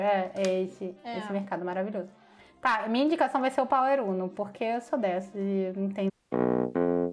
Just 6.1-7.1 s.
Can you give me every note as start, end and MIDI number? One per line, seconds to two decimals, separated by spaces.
6.32 6.64 35
6.75 7.05 41